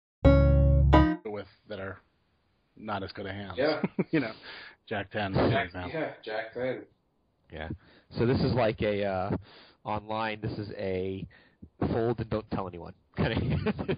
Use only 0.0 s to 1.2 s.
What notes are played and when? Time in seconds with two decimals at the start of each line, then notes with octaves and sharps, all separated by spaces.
0.25 C#2 A2 E3 C#4
0.93 F3 D#4 B5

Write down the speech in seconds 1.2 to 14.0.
it with that are not as good a hands. Yeah. you know, Jack 10, for Jack, example. yeah, Jack ten. Yeah. So this is like a uh, online. This is a fold and don't tell anyone kind of.